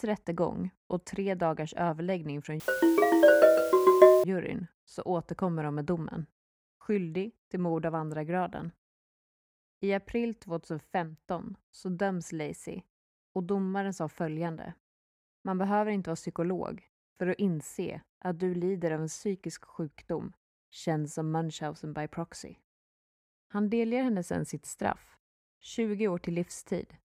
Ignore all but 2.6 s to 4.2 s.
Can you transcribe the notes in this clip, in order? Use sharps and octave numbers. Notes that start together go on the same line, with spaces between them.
C5
E4
G#4 F5
E4
D5
C5
B4 D#5
B4
F#4
F#4
F#4 D#5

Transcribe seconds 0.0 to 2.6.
rättegång och tre dagars överläggning från